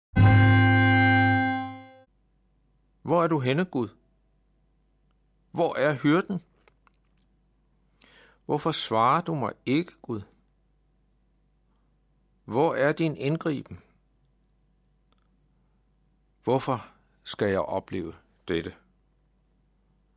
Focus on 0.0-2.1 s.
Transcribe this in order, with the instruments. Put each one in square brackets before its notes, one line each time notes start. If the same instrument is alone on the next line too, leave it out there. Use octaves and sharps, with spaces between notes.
[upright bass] G#2 F4 [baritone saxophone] C4